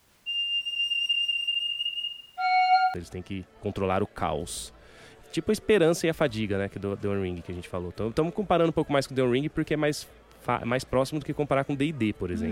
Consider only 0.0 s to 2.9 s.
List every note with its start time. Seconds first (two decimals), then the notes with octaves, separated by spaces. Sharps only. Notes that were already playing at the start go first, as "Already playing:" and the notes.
0.26 F7
2.38 F#5 F6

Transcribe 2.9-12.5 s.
Eles têm que controlar o caos. Tipo a esperança e a fadiga, né? Que do The Ring que a gente falou. Então estamos comparando um pouco mais com o The Ring porque é mais, mais próximo do que comparar com D&D, por exemplo.